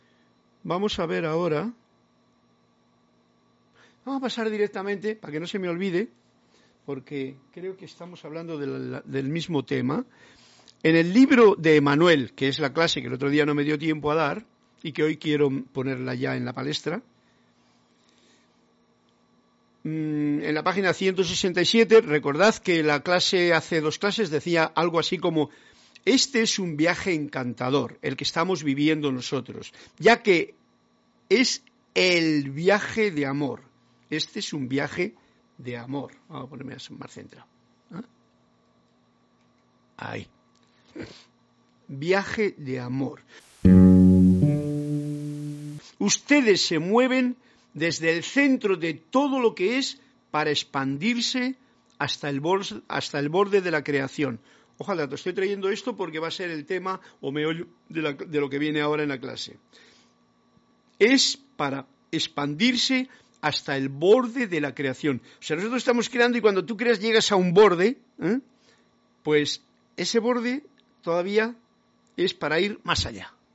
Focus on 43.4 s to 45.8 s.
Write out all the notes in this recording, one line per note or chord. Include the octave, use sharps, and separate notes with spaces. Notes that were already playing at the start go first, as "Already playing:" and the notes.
F#2
D3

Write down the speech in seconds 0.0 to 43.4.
vamos a ver ahora Vamos a pasar directamente, para que no se me olvide, porque creo que estamos hablando del, mismo tema. En el libro de Emanuel, que es la clase que el otro día no me dio tiempo a dar y que hoy quiero ponerla ya en la palestra, mm, en la página 167, recordad que la clase hace dos clases decía algo así como Este es un viaje encantador, el que estamos viviendo nosotros, ya que es el viaje de amor. Este es un viaje de amor. Vamos a ponerme más centrado. ¿Ah? Ahí. Viaje de amor.